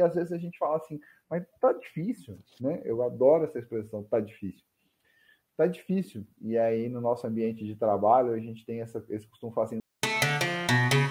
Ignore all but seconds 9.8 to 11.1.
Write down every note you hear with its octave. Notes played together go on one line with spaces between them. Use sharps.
A3
D3
F3
B2
C#3